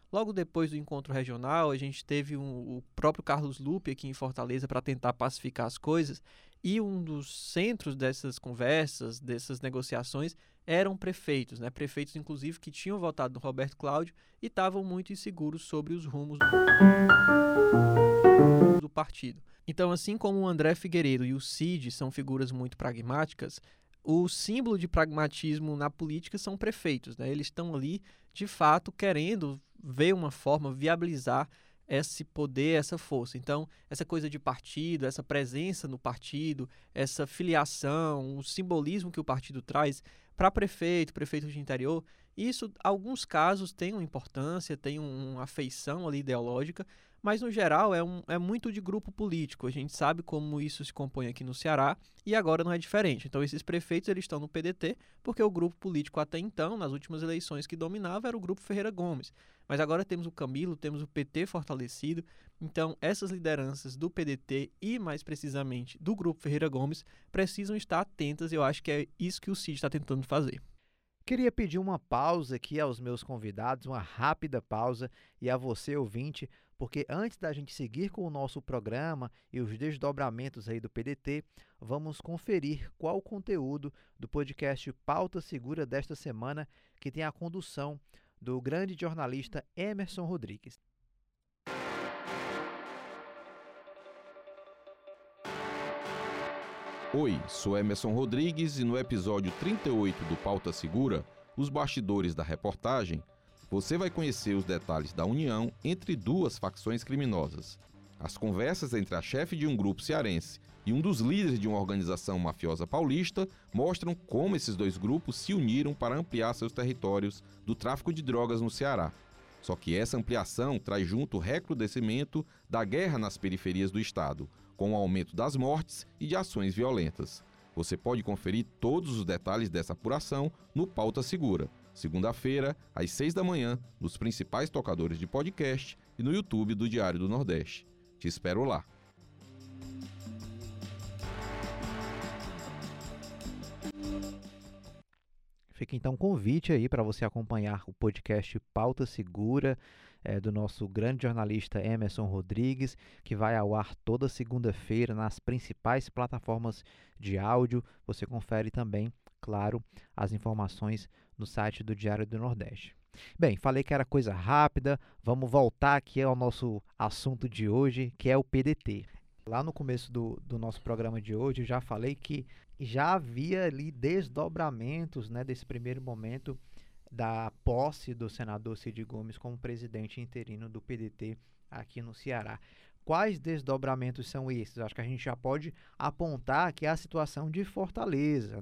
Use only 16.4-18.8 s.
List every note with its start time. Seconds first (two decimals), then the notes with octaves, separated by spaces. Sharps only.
16.41 F#6
16.53 F#4
16.68 G#6
16.80 G3
17.09 F6
17.28 D4
17.56 G#4
17.72 A#2
17.96 A#4
18.24 F#4
18.38 D3
18.61 F3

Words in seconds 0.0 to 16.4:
logo depois do encontro regional a gente teve um, o próprio Carlos Lupe aqui em Fortaleza para tentar pacificar as coisas e um dos centros dessas conversas, dessas negociações eram prefeitos, né? Prefeitos inclusive que tinham votado no Roberto Cláudio e estavam muito inseguros sobre os rumos